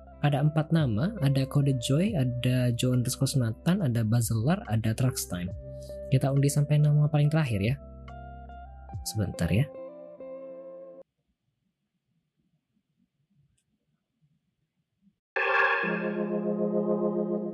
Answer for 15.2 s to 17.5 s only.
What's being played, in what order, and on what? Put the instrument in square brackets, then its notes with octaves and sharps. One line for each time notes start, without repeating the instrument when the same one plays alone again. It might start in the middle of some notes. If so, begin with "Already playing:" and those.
[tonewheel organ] G4 A#4 C5 C#5 G#5 A5
F3 G#3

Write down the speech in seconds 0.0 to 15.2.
Ada empat nama ada kode joy ada John underscore Nathan ada Bazelar ada Trucks Time. Kita undi sampai nama paling terakhir ya. Sebentar ya